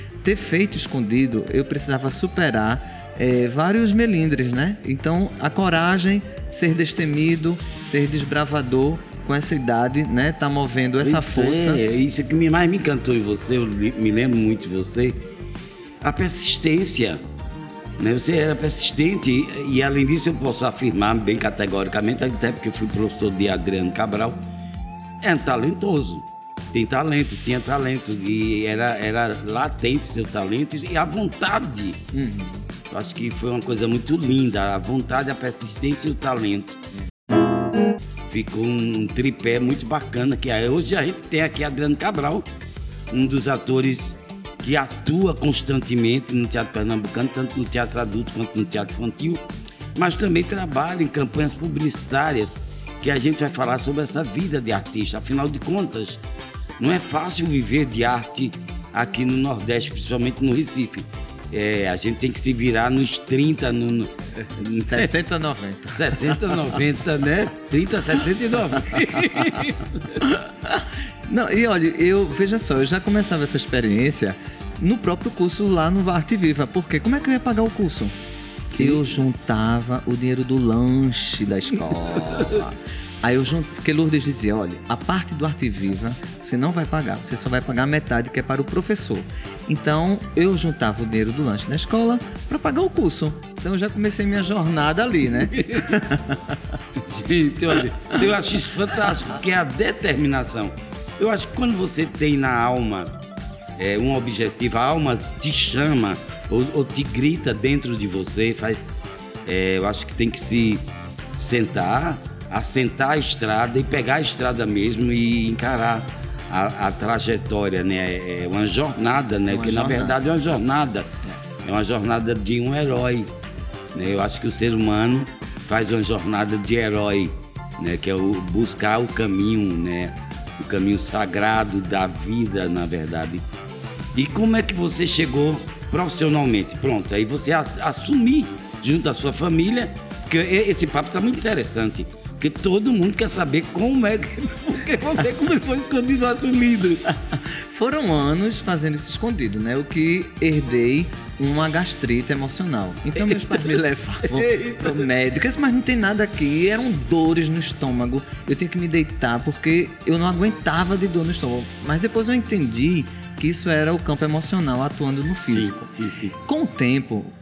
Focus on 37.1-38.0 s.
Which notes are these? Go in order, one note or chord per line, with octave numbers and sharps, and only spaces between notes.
F2 B2 G#3 B3 E4 F4
G3 G#3 A#3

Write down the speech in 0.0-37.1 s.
Ter feito escondido, eu precisava superar é, vários melindres, né? Então, a coragem, ser destemido, ser desbravador com essa idade, né? Tá movendo essa isso força. É, isso que mais me encantou em você, eu me lembro muito de você, a persistência. Né? Você era persistente e, além disso, eu posso afirmar bem categoricamente, até porque fui professor de Adriano Cabral, é talentoso. Tem talento, tinha talento. E era, era latente seu talento e a vontade. Uhum. Acho que foi uma coisa muito linda. A vontade, a persistência e o talento.